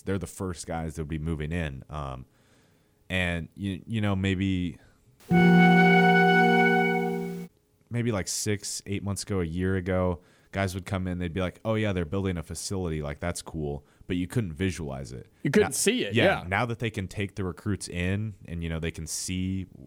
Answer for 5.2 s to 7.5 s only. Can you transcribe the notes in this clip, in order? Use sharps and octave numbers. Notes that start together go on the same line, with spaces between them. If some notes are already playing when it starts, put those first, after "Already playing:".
F3 A#3 G4 A#4 F#5